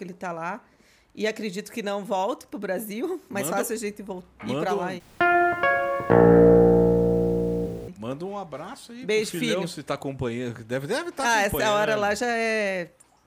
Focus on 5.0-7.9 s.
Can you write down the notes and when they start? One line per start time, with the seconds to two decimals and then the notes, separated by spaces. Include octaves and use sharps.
5.21 F4
5.63 C#5
6.10 A#1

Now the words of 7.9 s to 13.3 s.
manda um abraço aí Beijo, pro filhão, filho. se tá acompanhando. Deve deve estar ah, acompanhando. essa hora lá já é.